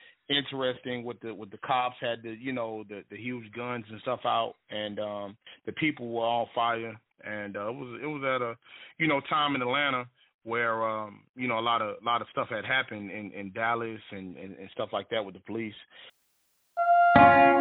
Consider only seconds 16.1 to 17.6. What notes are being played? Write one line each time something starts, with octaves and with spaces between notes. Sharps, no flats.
F5
C#4 F4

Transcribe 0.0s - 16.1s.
interesting with the with the cops had the you know the the huge guns and stuff out, and um the people were all fire, and uh, it was it was at a you know time in Atlanta where um you know a lot of a lot of stuff had happened in in Dallas and, and and stuff like that with the police,